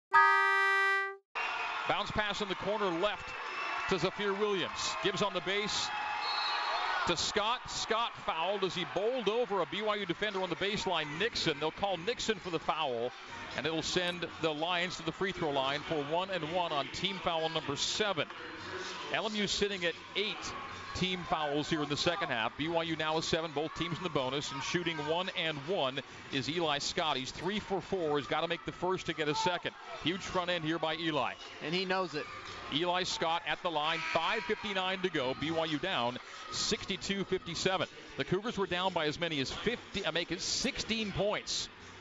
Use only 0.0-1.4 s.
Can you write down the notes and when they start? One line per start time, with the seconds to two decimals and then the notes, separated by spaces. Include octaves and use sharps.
0.14 G4 A#5 D#6 G#6